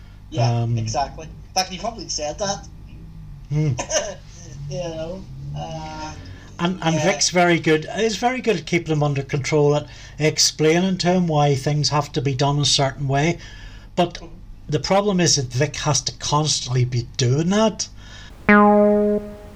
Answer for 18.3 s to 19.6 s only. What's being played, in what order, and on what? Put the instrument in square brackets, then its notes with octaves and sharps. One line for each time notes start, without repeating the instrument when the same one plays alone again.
[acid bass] G#3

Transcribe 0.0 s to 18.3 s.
Yeah, Um, exactly. In fact, he probably said that. Hmm. you know, uh, And and Yeah. Vic's very good. Is very good at keeping him under control, at explaining to him why things have to be done a certain way. But the problem is that Vic has to constantly be doing that